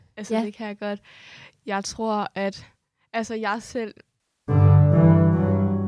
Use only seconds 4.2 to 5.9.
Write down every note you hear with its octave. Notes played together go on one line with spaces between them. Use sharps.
G2 D3
G2 E3
G2 F#3